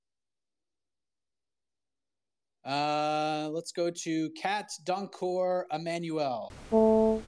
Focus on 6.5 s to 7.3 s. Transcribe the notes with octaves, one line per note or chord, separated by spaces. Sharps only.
A3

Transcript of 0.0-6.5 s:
Uh, let's go to Kat Dunkor Emmanuel.